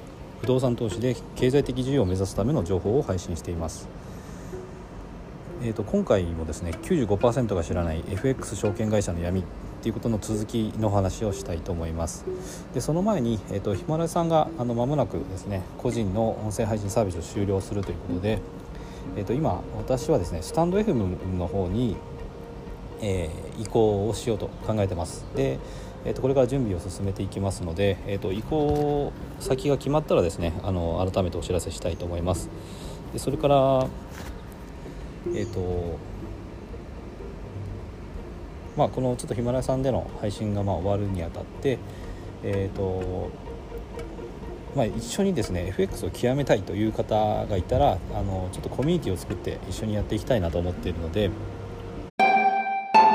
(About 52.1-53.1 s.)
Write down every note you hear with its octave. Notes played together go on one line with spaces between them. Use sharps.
G5
A5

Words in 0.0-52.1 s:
不動産投資で経済的自由を目指すための情報を配信しています。えーと、今回もですね95%が知らない FX 証券会社の闇っ ていうことの続きの話をしたいと思います。でその前に、えーと、ヒマラヤさんがあの間もなくですね個人の音声配信サービスを終了するということで、えーと今私はですねスタンド FM の方に えー、移行をしようと考えてます。で、えー、とこれから準備を進めていきますので、えー、と移行先が決まったらですねあの改めてお知らせしたいと思います。でそれからえっ、ー、とまあこのちょっとヒマラヤさんでの配信がまあ終わるにあたってえっ、ー、と まあ、一緒にですね FX を極めたいという方がいたらあのちょっとコミュニティを作って一緒にやっていきたいなと思っているので、